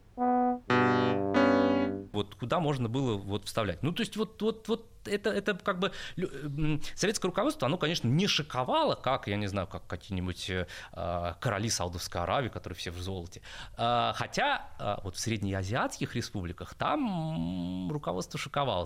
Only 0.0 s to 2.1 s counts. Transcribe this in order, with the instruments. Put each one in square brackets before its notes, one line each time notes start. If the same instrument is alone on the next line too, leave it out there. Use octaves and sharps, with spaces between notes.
[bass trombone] B3
[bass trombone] G2 [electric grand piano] B2
[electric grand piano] B3 C#4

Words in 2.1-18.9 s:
вот, куда можно было вот вставлять. Ну, то есть, вот, вот, вот это, это как бы советское руководство, оно, конечно, не шиковало, как, я не знаю, как какие-нибудь э, короли Саудовской Аравии, которые все в золоте. Э, хотя э, вот в среднеазиатских республиках там руководство шиковало.